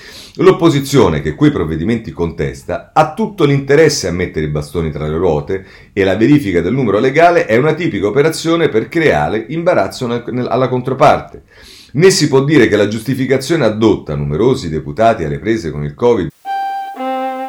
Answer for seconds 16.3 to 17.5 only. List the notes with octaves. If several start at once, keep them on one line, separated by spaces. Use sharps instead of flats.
G5
C4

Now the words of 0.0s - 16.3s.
L'opposizione che quei provvedimenti contesta ha tutto l'interesse a mettere i bastoni tra le ruote e la verifica del numero legale è una tipica operazione per creare imbarazzo nel, alla controparte. Né si può dire che la giustificazione addotta numerosi deputati alle prese con il Covid